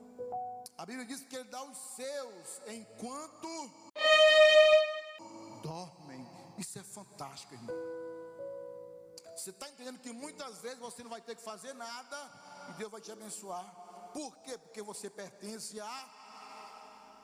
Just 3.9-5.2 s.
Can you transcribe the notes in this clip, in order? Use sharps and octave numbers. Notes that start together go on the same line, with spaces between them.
D#5